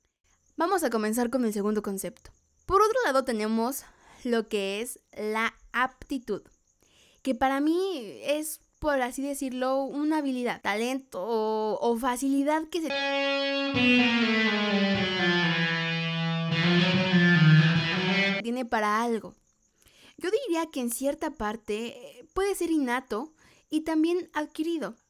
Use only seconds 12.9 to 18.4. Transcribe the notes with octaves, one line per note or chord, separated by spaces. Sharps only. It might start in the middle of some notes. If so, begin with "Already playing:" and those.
Already playing: C#4
B3
A#3
A3
G#3
G3
F#3
F3
E3
E3
F3
F#3
F#3
F3
D#3
E3
E3
F#3
G3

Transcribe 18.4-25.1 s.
tiene para algo. Yo diría que en cierta parte eh, puede ser innato y también adquirido.